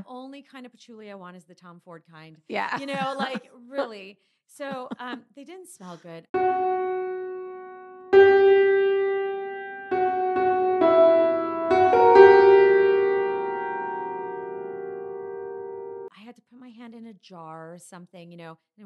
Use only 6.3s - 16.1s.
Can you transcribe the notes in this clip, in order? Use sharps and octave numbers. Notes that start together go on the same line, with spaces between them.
F#4
G4
F#4
F#4
E4
F#4
A#4
G4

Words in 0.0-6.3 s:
The only kind of patchouli I want is the Tom Ford kind. Yeah. You know, like really. So um, they didn't smell good.